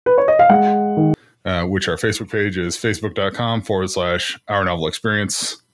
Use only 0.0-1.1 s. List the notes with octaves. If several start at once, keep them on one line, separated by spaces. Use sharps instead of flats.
B4
C#5
D#5
F5
G#3 F#5
D#3